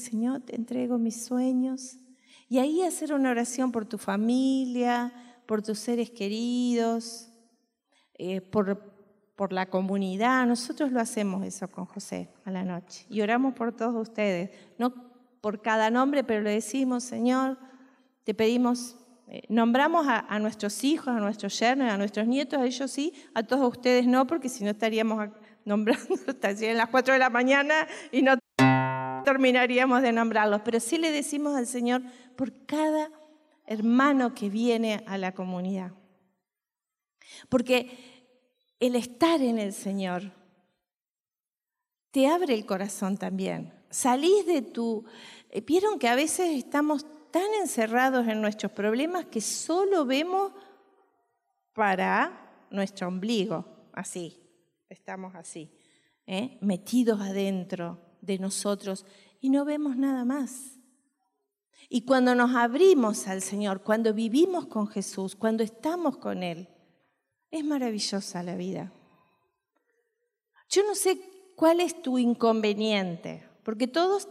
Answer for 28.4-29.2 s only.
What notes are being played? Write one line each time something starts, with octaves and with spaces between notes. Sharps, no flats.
C3